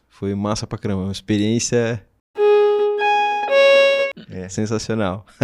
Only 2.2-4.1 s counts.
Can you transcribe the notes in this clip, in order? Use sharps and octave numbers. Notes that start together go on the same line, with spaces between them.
G#4
G#5
C#5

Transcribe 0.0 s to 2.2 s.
Foi massa pra caramba, uma experiência